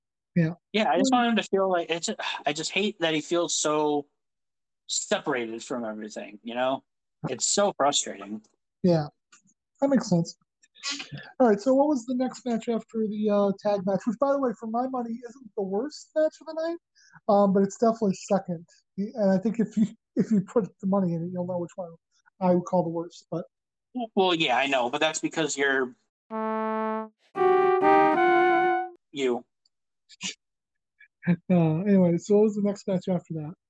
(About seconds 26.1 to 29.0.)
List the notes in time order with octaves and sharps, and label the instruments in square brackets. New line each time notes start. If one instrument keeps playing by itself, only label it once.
[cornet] A3
[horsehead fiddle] F#4 [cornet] G4
[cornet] D#4 [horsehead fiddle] G4
[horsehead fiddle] F4 [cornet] F#5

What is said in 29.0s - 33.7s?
you. uh, anyway, so what was the next match after that?